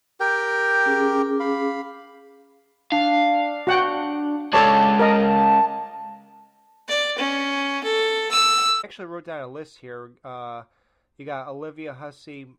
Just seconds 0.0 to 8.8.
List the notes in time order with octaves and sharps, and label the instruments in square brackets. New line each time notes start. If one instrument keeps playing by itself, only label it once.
[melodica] G4 A#4 G5
[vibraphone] C#4 G#4 D6
[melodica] F5 B5
[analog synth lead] D4 [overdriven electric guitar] F5
[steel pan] F#4 F#5 G5
[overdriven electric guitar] G#3 C#4 [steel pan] A4 C#5 D5 [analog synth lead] A5
[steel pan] A#4 D#5
[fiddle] D5
C#4
A4
E6